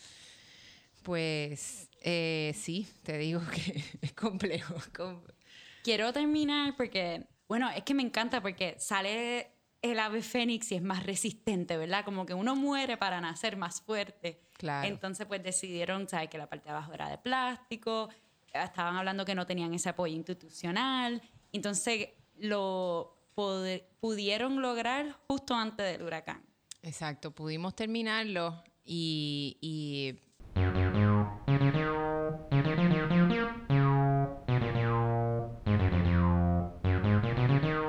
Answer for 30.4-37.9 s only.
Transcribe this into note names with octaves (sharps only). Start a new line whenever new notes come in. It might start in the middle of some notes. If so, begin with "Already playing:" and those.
F#2
F#2
G#2
C#3
C#3
D#3
C#3
D#3
F3
D#3
F3
A#3
C#3
B2
A#2
A#2
G#2
F#2
F2
F2
F#2
G#2
A#2
B2
C#3
D#3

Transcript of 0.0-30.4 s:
Pues eh, sí, te digo que es complejo. Quiero terminar porque, bueno, es que me encanta porque sale el ave fénix y es más resistente, ¿verdad? Como que uno muere para nacer más fuerte. Claro. Entonces, pues decidieron, ¿sabes? Que la parte de abajo era de plástico. Estaban hablando que no tenían ese apoyo institucional. Entonces, lo pudieron lograr justo antes del huracán. Exacto, pudimos terminarlo y, y